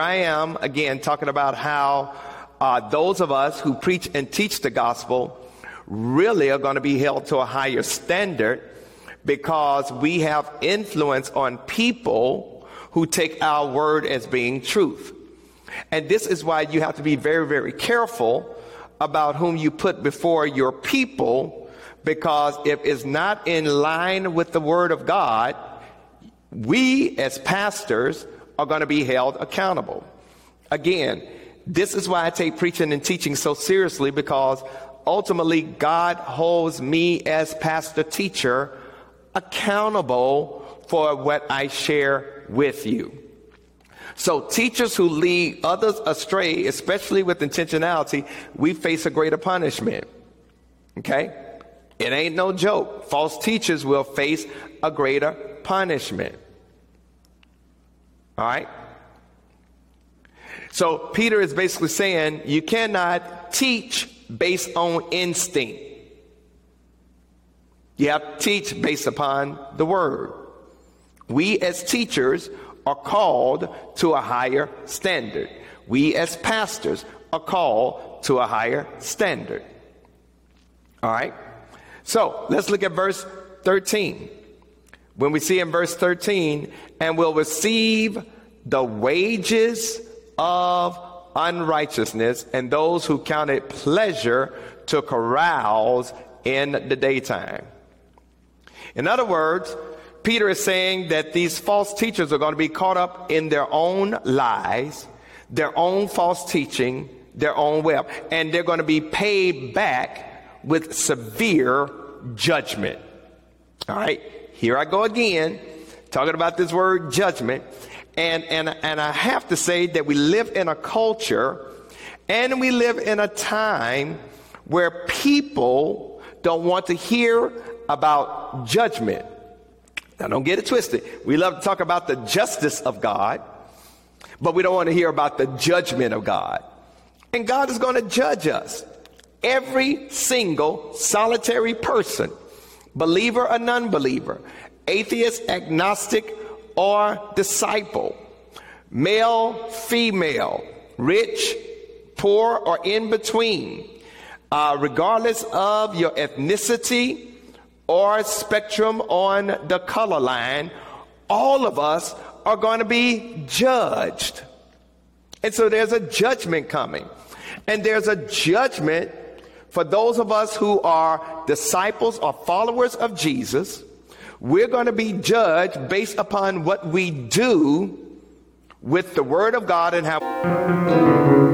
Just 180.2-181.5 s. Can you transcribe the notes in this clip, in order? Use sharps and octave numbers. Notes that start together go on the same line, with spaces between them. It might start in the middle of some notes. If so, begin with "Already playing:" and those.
Already playing: C4 D#4 F4 A#4
F3
F#3
F3
D#3 B3 E4 G#4
D3
C#3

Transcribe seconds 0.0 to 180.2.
I am again talking about how uh, those of us who preach and teach the gospel really are going to be held to a higher standard because we have influence on people who take our word as being truth. And this is why you have to be very, very careful about whom you put before your people because if it's not in line with the word of God, we as pastors are going to be held accountable. Again, this is why I take preaching and teaching so seriously because ultimately God holds me as pastor teacher accountable for what I share with you. So teachers who lead others astray, especially with intentionality, we face a greater punishment. Okay? It ain't no joke. False teachers will face a greater punishment. All right? So Peter is basically saying you cannot teach based on instinct. You have to teach based upon the word. We as teachers are called to a higher standard. We as pastors are called to a higher standard. All right? So let's look at verse 13. When we see in verse 13, and will receive the wages of unrighteousness, and those who count it pleasure to carouse in the daytime. In other words, Peter is saying that these false teachers are going to be caught up in their own lies, their own false teaching, their own web, and they're going to be paid back with severe judgment. All right, here I go again, talking about this word judgment. And, and, and I have to say that we live in a culture And we live in a time where people don't want to hear about judgment. Now, don't get it twisted. We love to talk about the justice of God, but we don't want to hear about the judgment of God. And God is going to judge us. Every single solitary person, believer or non believer, atheist, agnostic, or disciple, male, female, rich, poor, or in between, uh, regardless of your ethnicity or spectrum on the color line, all of us are going to be judged. And so there's a judgment coming. And there's a judgment for those of us who are disciples or followers of Jesus. We're going to be judged based upon what we do with the Word of God and how